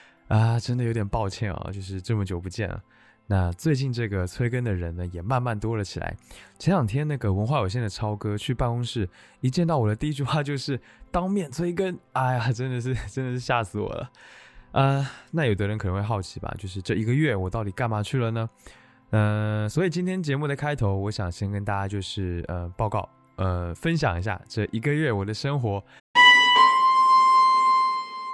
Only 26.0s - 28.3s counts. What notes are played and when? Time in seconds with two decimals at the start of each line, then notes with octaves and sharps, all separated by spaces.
26.15 B5
26.56 C6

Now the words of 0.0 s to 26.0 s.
啊，真的有点抱歉啊，就是这么久不见了。那最近这个催更的人呢，也慢慢多了起来。前两天那个文化有限的超哥去办公室，一见到我的第一句话就是当面催更，哎呀，真的是真的是吓死我了。啊，那有的人可能会好奇吧，就是这一个月我到底干嘛去了呢？嗯，所以今天节目的开头，我想先跟大家就是呃报告，呃分享一下这一个月我的生活，